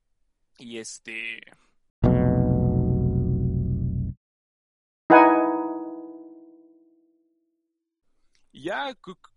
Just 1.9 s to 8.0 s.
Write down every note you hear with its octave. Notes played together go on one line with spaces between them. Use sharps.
F1 B1 B2
D#4 E4 B4 F#5 G#5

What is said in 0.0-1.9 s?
Y este,